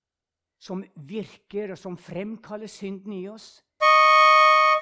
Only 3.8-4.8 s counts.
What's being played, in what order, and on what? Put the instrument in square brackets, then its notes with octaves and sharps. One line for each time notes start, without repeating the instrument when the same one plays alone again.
[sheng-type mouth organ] D#5 C#6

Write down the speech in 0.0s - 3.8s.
som virker, og som fremkaller synden i oss,